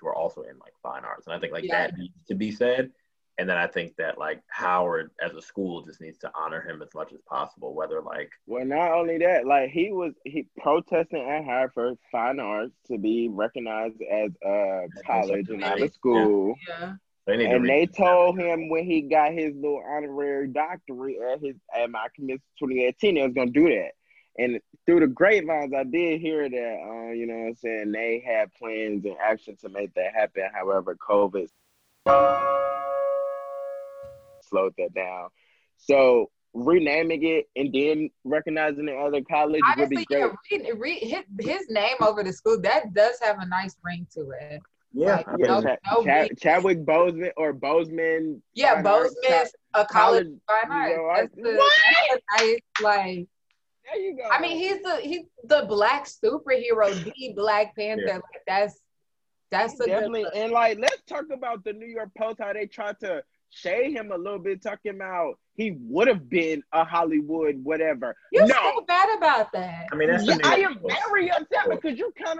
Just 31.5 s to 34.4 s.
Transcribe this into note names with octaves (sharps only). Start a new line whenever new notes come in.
C#5 F5 C#6 D#6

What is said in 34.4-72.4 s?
slowed that down. So renaming it and then recognizing the other college would be great. yeah, read, read his, his name over the school that does have a nice ring to it. yeah, like, Yeah, no- think- Chad- no Chad- big- Chadwick Boseman or Bozeman. Yeah, uh, Fine Arts, a college fine you know. That's I- What? nice like. There you go. I mean, he's the he's the black superhero, the Black Panther. Yeah. Like that's that's a definitely. good. And like, let's talk about the New York Post how they tried to shade him a little bit, talking about he would have been a Hollywood whatever. You no, feel bad about that. I mean that's Yeah, the I am Post. very upset because you kind